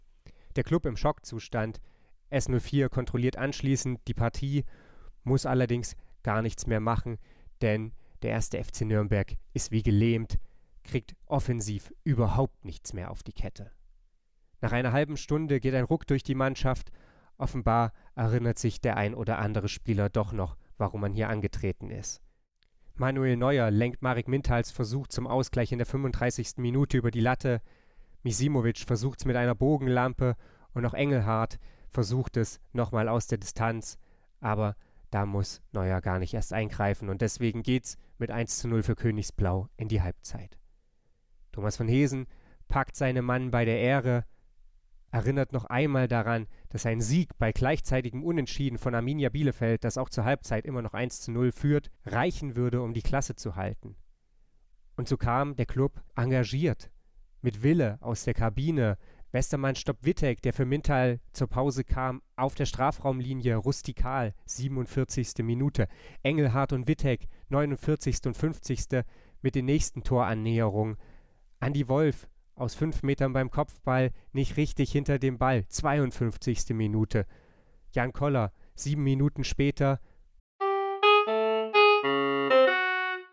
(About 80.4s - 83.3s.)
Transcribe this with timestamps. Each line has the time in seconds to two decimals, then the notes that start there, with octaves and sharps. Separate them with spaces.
80.61 G4
81.03 G#4
81.27 A3
81.74 G#4
82.04 C#3
82.50 C4
82.67 F#4